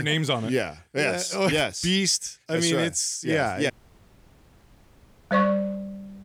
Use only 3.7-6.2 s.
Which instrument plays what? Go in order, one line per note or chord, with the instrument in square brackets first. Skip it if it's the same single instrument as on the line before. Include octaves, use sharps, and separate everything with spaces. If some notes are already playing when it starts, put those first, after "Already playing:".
[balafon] G3 C5 D5 C#6